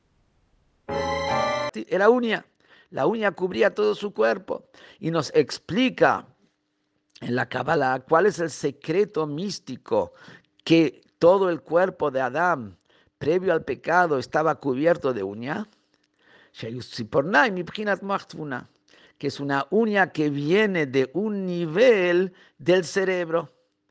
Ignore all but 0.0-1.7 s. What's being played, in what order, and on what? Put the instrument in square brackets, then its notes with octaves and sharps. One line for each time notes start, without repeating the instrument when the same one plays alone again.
[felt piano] E2 [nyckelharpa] C4 A4 [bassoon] C#4 [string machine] C6 B6
[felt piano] B2 G5 A5 [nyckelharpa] D4 D5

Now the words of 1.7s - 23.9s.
era uña, la uña cubría todo su cuerpo y nos explica en la Kabbalah cuál es el secreto místico que todo el cuerpo de Adán previo al pecado estaba cubierto de uña, que es una uña que viene de un nivel del cerebro.